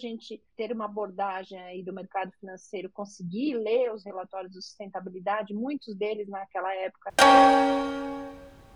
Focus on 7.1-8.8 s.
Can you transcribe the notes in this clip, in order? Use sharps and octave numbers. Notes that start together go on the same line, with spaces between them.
C#4 A#4 G5